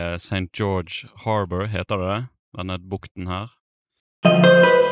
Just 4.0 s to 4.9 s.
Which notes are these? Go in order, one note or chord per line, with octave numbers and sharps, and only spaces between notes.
D2 C3 F3 D#5
C5
B4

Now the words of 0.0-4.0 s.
St. George Harbour, heter det? Denne bukten her.